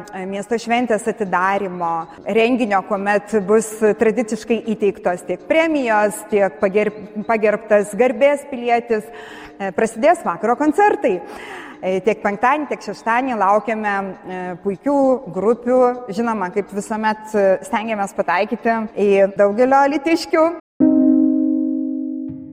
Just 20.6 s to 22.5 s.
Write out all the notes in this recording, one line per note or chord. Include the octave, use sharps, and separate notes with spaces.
C4 D#4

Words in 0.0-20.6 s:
e, miesto šventės atidarimo renginio, kuomet bus tradiciškai įteiktos tiek premijos, tiek pagerbtas garbės pilietis, e, prasidės vakaro koncertai. E, tiek penktadienį, tiek šeštadienį laukiame e, puikių grupių. Žinoma, kaip visuomet e, stengiamės pataikyti į daugelio litiškių